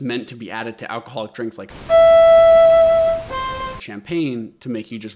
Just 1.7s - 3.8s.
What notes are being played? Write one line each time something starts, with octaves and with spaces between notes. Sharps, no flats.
E5
C5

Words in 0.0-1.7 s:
meant to be added to alcoholic drinks like